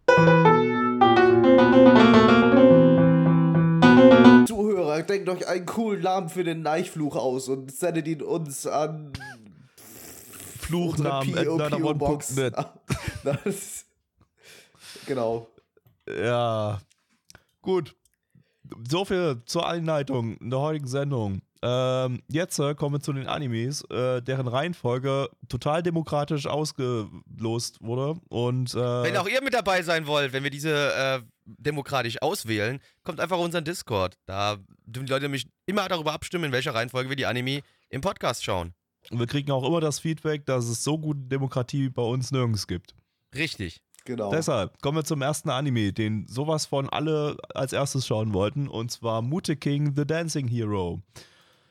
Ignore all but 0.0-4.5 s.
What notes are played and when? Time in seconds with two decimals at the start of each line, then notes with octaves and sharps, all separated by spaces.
0.08 B4
0.17 E3
0.27 B4
0.45 B2 A4
0.74 B2
1.01 A#2 G4
1.16 F#4
1.30 A#2
1.44 C4
1.58 B2 B3
1.72 C4
1.86 B2 B3
1.95 A3
1.99 A#3
2.13 B2 A3
2.28 A#3
2.42 B2 A#3
2.52 C#4
2.56 C4
2.70 E3
2.98 E3
3.26 E3
3.54 E3
3.82 B2 B3
3.97 C4
4.11 B2 A#3
4.24 B3